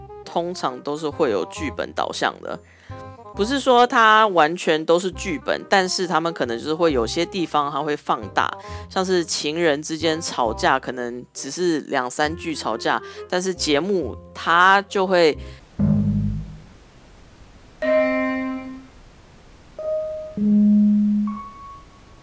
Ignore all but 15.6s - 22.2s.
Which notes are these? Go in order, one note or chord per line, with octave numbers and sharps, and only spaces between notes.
G#1 D#3 G3 G#3
C4 D#5
D#5
G#3
C#6